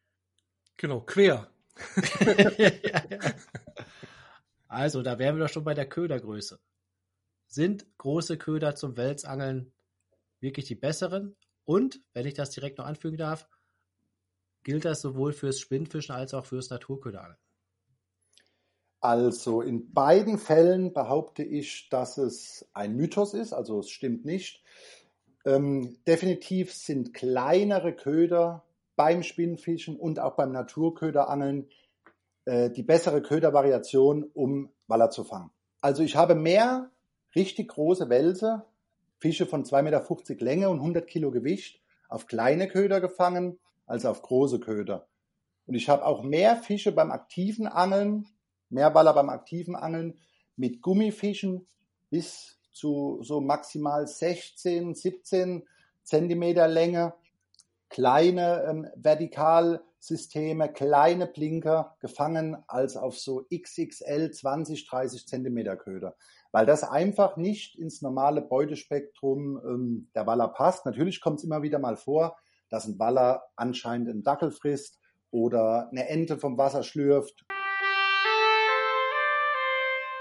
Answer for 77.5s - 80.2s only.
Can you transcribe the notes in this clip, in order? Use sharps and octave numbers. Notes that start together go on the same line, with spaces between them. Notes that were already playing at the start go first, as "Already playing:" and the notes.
Already playing: G4
G4
A4
C5
D5
C5